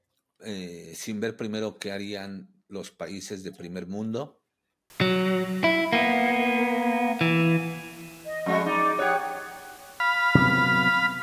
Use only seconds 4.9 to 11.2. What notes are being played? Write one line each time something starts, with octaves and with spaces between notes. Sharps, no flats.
F#3
E4
A#3 B3
E3
D#5
F2 G#3 F#4 D#5 C#6
D#4 D5 D6
G4 C#5 F#5 D#6 F#6
F5 B5
C3 F#3 B3